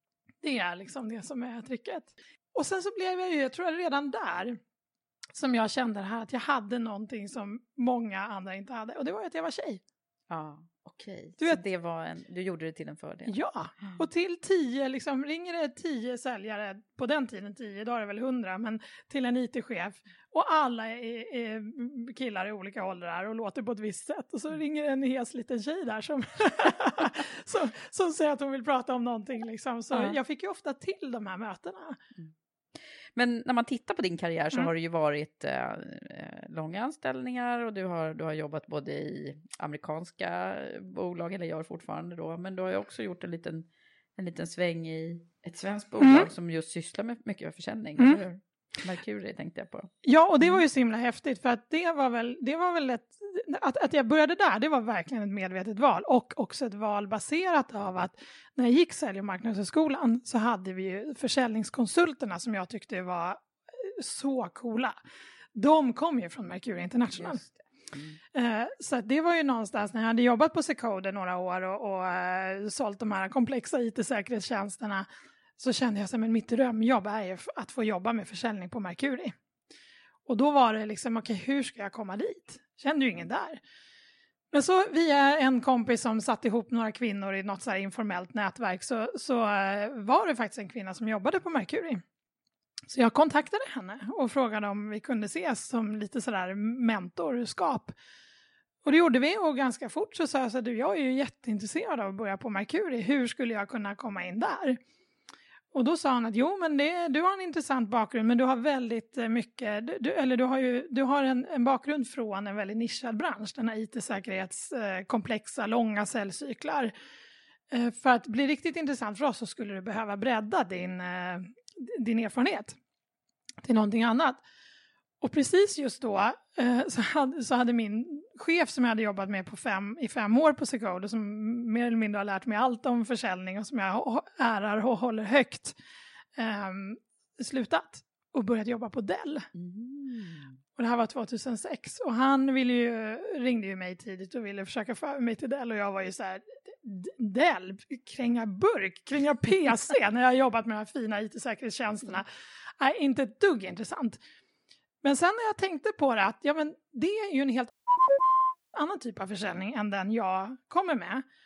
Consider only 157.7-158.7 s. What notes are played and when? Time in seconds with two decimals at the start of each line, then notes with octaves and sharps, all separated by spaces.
157.88 B5
157.99 C6
158.09 C#5
158.20 C6